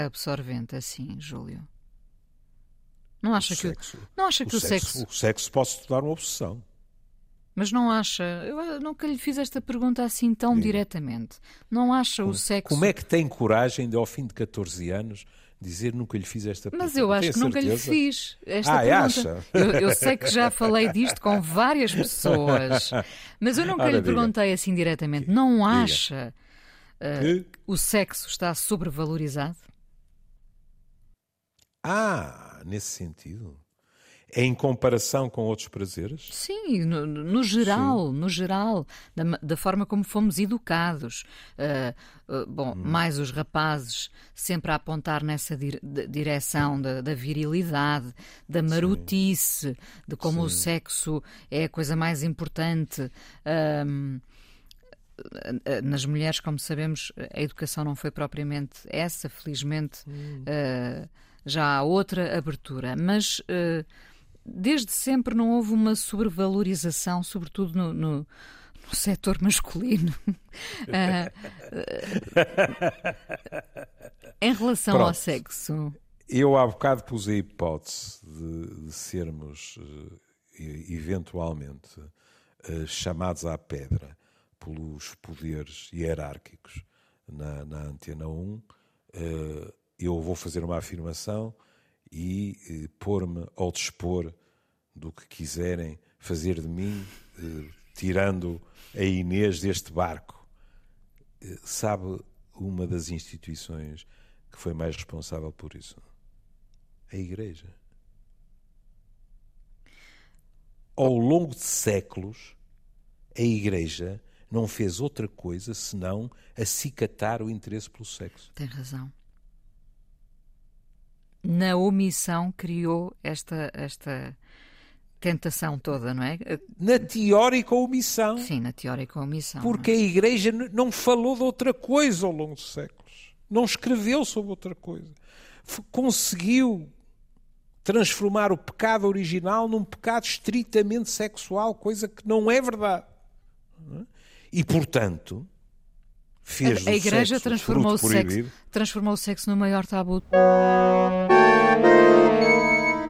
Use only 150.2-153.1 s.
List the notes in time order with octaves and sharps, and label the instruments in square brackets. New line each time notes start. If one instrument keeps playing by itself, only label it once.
[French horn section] F#3 [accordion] B3 [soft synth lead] C#5
[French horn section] D#3 A3 A#3 [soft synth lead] F#4 [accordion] C#5 G5 A5
[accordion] D#4 C5 D#5 [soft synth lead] F4
[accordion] D#4 E4 [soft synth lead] C#7